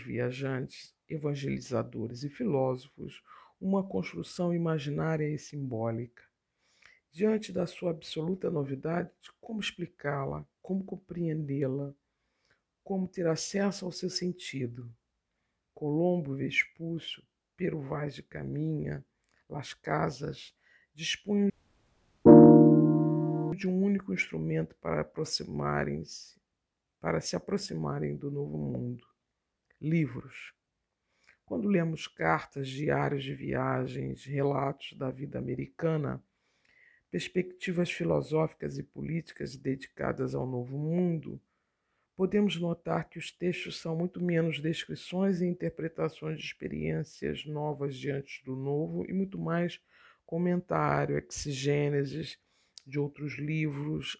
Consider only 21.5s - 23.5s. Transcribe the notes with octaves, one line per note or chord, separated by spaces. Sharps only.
D#3 A#3 D4 F4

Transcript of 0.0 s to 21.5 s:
viajantes, evangelizadores e filósofos, uma construção imaginária e simbólica. Diante da sua absoluta novidade, como explicá-la, como compreendê-la, como ter acesso ao seu sentido. Colombo, Vespúcio, Pero Vaz de Caminha, Las Casas dispunham